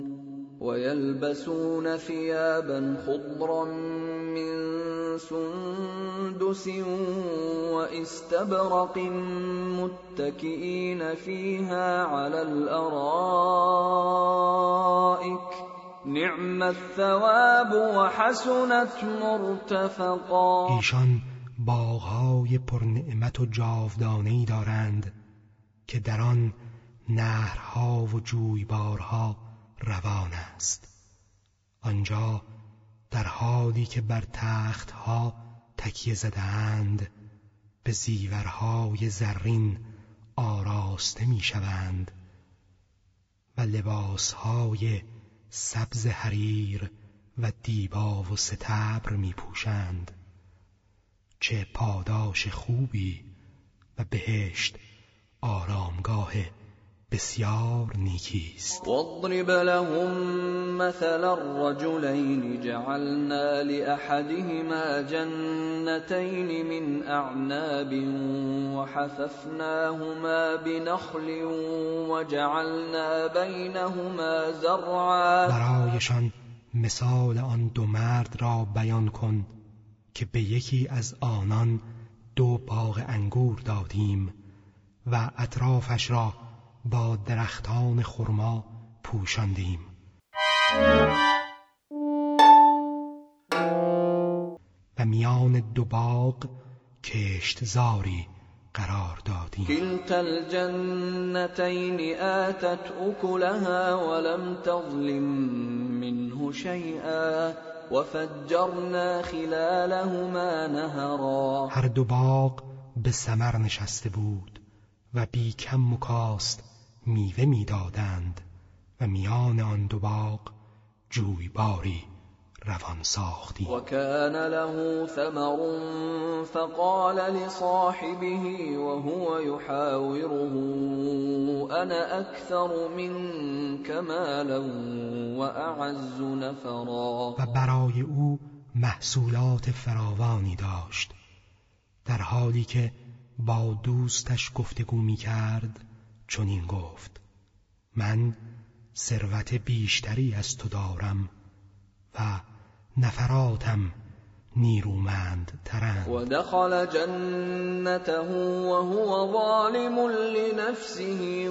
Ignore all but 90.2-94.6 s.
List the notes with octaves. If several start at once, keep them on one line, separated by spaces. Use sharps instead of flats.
D#5 G5 B5 C6
D#2 A3 C#4 C#5 D#5
D4 D5 G5 B5
D4
A5
E3 F3